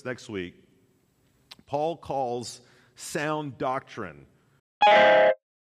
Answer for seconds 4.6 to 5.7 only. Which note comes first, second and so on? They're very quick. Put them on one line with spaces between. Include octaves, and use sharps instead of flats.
G#5 D#5 E5 C5